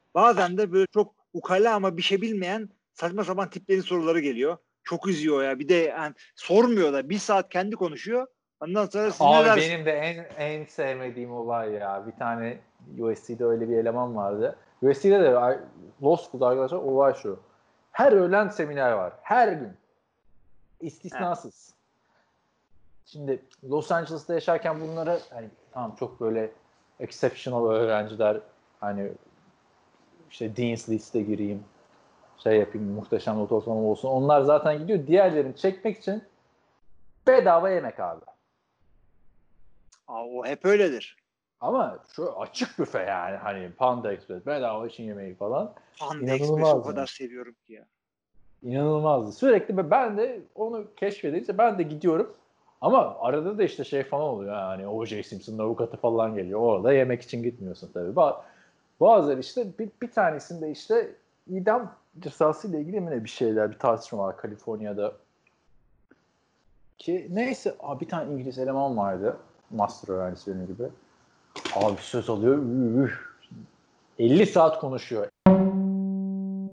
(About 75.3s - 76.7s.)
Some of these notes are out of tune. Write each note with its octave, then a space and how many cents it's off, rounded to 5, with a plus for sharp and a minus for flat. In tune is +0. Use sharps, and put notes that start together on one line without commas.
G3 -30